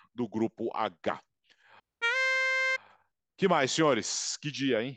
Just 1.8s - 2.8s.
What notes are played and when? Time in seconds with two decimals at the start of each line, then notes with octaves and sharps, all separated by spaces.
2.02 A#4
2.14 C5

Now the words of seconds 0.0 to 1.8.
do grupo H.